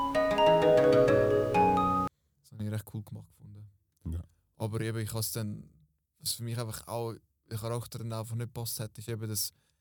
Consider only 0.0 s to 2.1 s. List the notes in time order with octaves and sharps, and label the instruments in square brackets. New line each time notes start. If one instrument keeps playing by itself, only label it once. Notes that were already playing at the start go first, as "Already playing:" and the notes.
Already playing: [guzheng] C#4 [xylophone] B5
[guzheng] B3 [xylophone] D#5
[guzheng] G#3
[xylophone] A#5
[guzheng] E3
[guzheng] D#3 [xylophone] B4
[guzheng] C#3
[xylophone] B4
[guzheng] B2
[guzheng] G#2 [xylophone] C#5
[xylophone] G#4
[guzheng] F#2 [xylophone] G#5
[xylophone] D#6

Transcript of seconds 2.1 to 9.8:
Das habe ich recht cool gemacht gefunden. Ja. Aber eben, ich habe es dann, was für mich einfach auch der Charakter dann einfach nicht passt hat, ist eben das